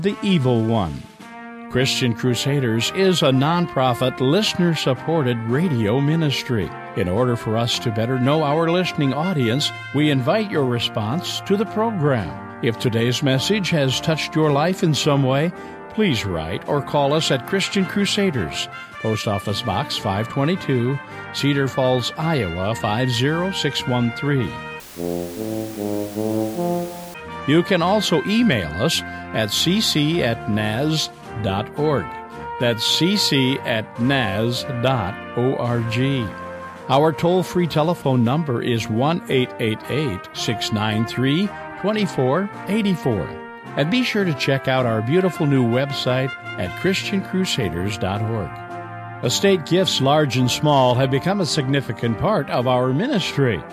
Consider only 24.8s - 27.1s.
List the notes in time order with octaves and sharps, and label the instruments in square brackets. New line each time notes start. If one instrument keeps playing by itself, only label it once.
[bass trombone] F2
A2
G#2
A2
F3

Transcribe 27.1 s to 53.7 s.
You can also email us at cc at naz.org. That's cc at naz.org. Our toll free telephone number is 1 888 693 2484. And be sure to check out our beautiful new website at ChristianCrusaders.org. Estate gifts, large and small, have become a significant part of our ministry.